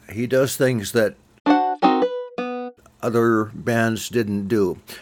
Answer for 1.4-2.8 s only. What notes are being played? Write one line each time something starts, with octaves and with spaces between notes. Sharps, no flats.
D4 F#4 C5 F#5
C4 D#4 F#4 G4 A#4
B4
B3